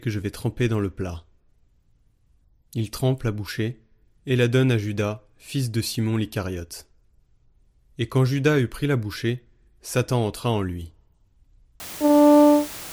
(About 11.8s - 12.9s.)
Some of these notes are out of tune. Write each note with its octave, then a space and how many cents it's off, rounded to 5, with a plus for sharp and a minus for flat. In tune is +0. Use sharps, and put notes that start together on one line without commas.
D4 +5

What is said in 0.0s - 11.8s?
que je vais tremper dans le plat. Il trempe la bouchée et la donne à Judas, fils de Simon l'Icariote. Et quand Judas eut pris la bouchée, Satan entra en lui.